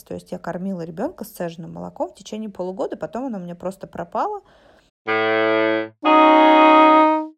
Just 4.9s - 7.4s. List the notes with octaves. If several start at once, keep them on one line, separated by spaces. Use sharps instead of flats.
A2
C#4 D#4 F#4 G#4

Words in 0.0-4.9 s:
То есть я кормила ребенка сцеженным молоком в течение полугода, потом оно у меня просто пропало,